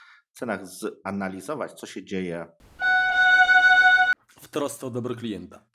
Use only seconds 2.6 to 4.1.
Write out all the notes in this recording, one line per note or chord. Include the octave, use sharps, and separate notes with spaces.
F#5
F#5